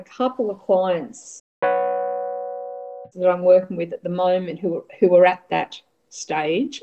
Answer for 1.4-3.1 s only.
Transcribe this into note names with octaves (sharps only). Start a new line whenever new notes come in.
B4 C#5 F#5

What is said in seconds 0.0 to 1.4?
couple of clients